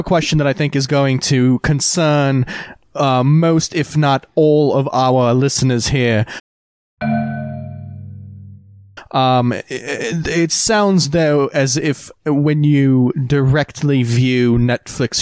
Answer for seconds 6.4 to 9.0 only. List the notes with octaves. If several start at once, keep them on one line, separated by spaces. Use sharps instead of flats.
G2 C#3 A3 D#5 F5